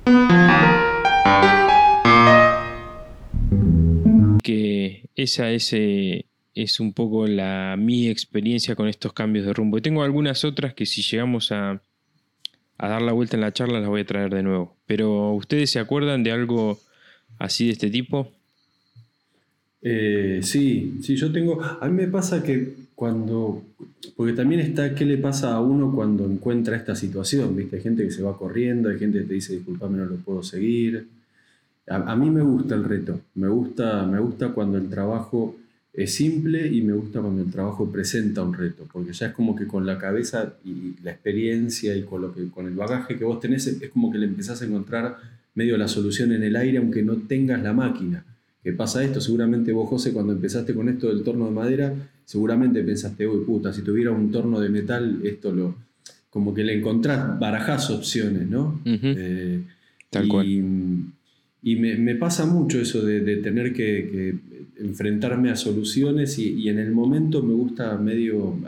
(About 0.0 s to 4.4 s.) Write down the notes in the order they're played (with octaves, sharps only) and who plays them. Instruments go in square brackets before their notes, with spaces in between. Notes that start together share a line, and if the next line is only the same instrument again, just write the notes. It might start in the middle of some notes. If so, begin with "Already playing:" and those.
[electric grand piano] B3
F3
D#2
A#4
G5
G2
G4
G#5
A#2
D#5
[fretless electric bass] D1
G2
E2
A3
G#2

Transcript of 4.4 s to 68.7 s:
que esa es, eh, es un poco la, mi experiencia con estos cambios de rumbo. Y tengo algunas otras que si llegamos a, a dar la vuelta en la charla las voy a traer de nuevo. Pero ¿ustedes se acuerdan de algo así de este tipo? Eh, sí, sí, yo tengo. A mí me pasa que cuando. Porque también está qué le pasa a uno cuando encuentra esta situación, ¿viste? Hay gente que se va corriendo, hay gente que te dice, disculpame, no lo puedo seguir. A, a mí me gusta el reto, me gusta, me gusta cuando el trabajo es simple y me gusta cuando el trabajo presenta un reto, porque ya es como que con la cabeza y la experiencia y con, lo que, con el bagaje que vos tenés, es como que le empezás a encontrar medio la solución en el aire, aunque no tengas la máquina. ¿Qué pasa esto? Seguramente vos, José, cuando empezaste con esto del torno de madera, seguramente pensaste, uy, puta, si tuviera un torno de metal, esto lo. Como que le encontrás, barajás opciones, ¿no? Eh, Tal y, cual. Y me, me pasa mucho eso de, de tener que, que enfrentarme a soluciones y, en el momento me gusta medio.